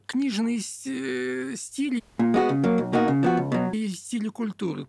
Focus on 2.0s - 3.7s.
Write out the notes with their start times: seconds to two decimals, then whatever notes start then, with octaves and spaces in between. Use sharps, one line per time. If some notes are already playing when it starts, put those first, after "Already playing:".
2.19 A#2
2.34 G#3 B3 F#4
2.49 C#3
2.64 F#3 A#3
2.78 B1
2.93 B2 A#3 D#4 F#4
3.08 C#3
3.23 F3 B3 F#4
3.37 C#2
3.52 B2 F#3